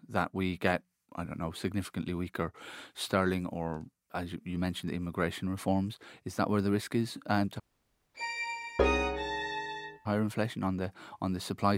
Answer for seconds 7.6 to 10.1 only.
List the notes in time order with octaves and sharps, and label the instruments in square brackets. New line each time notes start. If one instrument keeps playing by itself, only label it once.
[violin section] A#5 D7
[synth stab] C2 [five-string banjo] D#3 G#4 C#5 [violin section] F#5 A#5 D#6
[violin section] A5 A#6